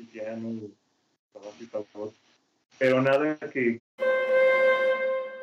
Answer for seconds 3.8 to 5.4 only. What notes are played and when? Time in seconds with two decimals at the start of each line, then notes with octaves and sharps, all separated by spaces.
4.00 C5
4.32 C5